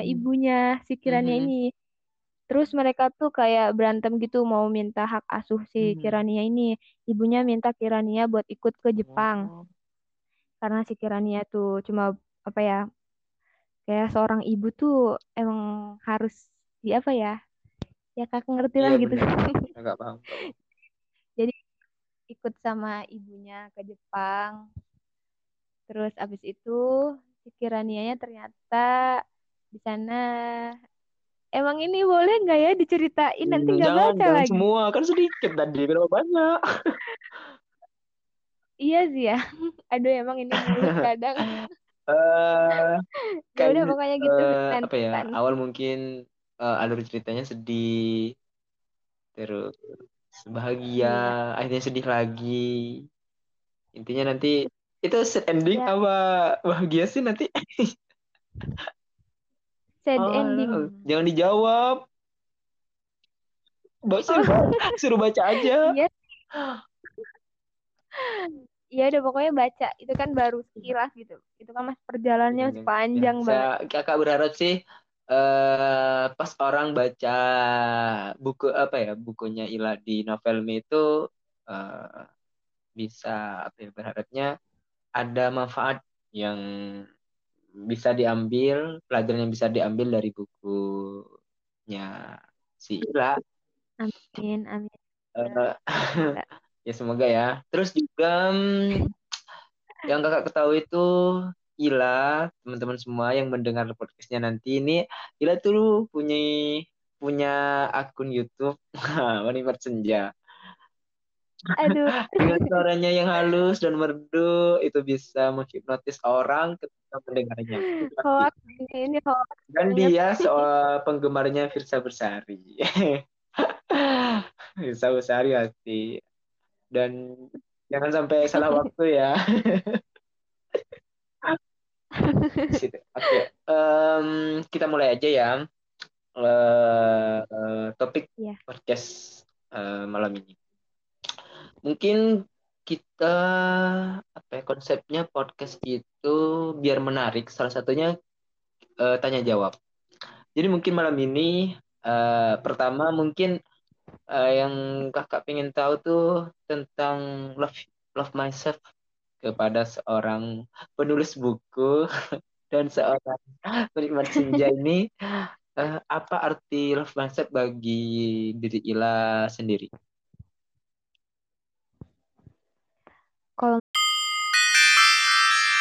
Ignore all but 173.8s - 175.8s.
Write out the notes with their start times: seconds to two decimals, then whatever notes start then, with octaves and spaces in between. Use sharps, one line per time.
173.95 D#6 C7 G7
174.53 F#6 A#6 B6 D#7
174.74 F#6 G6 A6 C7 D7 E7
174.97 D6 E6 F#6 G6 C7 D#7
175.28 F#6 B6 C7
175.51 G#6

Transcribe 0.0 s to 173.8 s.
Hmm. ibunya si Kirania Mhm. ini terus mereka tuh kayak berantem gitu mau minta hak asuh si Mhm. Kirania ini ibunya minta Kirania buat ikut ke Jepang Oh. karena si Kirania tuh cuma apa ya kayak seorang ibu tuh emang harus di apa ya? Ya kakak ngerti lah Iya gitu. benar. Agak paham. ikut sama ibunya ke Jepang. Terus abis itu si Kiranianya ternyata di sana. Emang ini boleh nggak ya diceritain? Nanti nggak baca jangan lagi. semua. Kan sedikit tadi kenapa banyak? iya sih ya. Aduh emang ini mulut kadang. Eh, ya udah kan pokoknya gitu. beneran apa ya? Awal mungkin eh, alur ceritanya sedih, terus bahagia, Iya. akhirnya sedih lagi. Intinya nanti itu sad ending Ya. apa bahagia sih nanti? sad Oh, ending jangan dijawab. Baca suruh, suruh baca aja. iya Iya udah pokoknya baca itu kan baru sekilas gitu itu kan mas perjalanannya masih Ya, panjang banget saya kakak berharap sih eh pas orang baca buku apa ya bukunya Ila di Novelme itu eh, bisa apa ya berharapnya ada manfaat yang bisa diambil pelajaran yang bisa diambil dari bukunya si Ila. Amin amin. Eh, ya semoga ya. Terus juga mm, yang kakak ketahui itu Ila teman-teman semua yang mendengar podcastnya nanti. Ini Ila tuh punya punya akun YouTube. Wanita Senja aduh. Dengan suaranya yang halus dan merdu itu bisa menghipnotis orang ketika mendengarnya. Hoax ini ini hoax dan banget. dia soal penggemarnya Firsa Bersari. Firsa Bersari pasti. Dan Jangan sampai salah waktu ya. Oke, okay. um, kita mulai aja ya. Uh, uh, topik yeah. podcast uh, malam ini. Mungkin kita apa ya, konsepnya podcast itu biar menarik. Salah satunya uh, tanya jawab. Jadi mungkin malam ini uh, pertama mungkin uh, yang kakak pengen tahu tuh tentang love love myself kepada seorang penulis buku dan seorang penikmat senja ini uh, apa arti love myself bagi diri Ila sendiri? Kalau